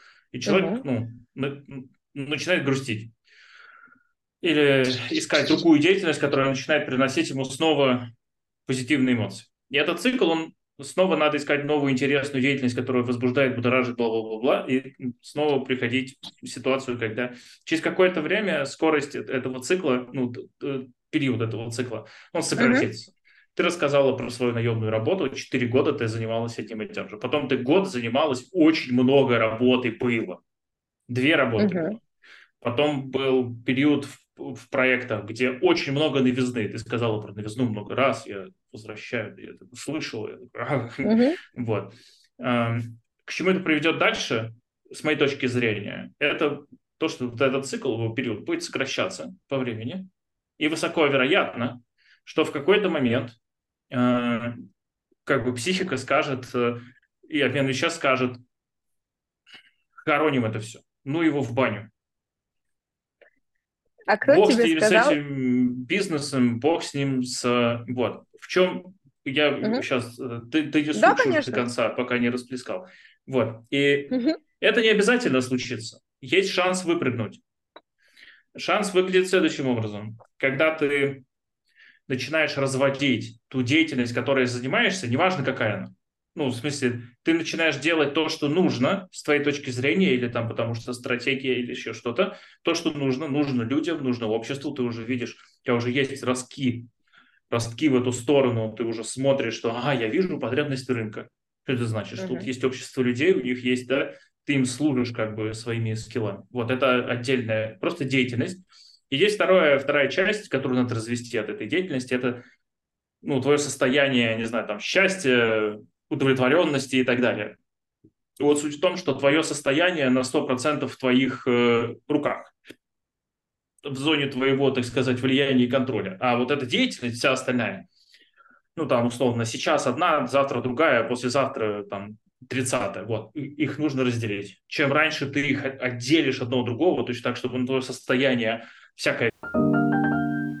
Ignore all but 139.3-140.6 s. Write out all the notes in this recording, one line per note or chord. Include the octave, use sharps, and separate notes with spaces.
F6
D3 G3 A#3 D#5 D#6
F5 F6
G5 G6
G6
F5 F6